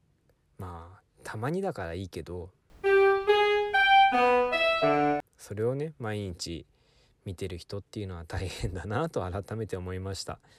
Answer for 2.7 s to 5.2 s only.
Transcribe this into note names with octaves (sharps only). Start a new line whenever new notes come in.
G4
G#4
G5
B3
E5
D3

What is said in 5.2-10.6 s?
それをね、毎日見てる人っていうのは大変だなと改めて思いました。